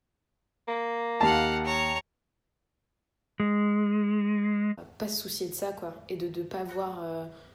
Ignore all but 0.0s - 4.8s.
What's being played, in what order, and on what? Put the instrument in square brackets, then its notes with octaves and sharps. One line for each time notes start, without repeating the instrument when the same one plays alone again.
[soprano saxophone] A#3
[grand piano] D#2 A5 [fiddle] F5 F#5
[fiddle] C#5 A#5
[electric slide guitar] G#3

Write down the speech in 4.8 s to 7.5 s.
pas se soucier de ça, quoi, et de ne pas voir euh,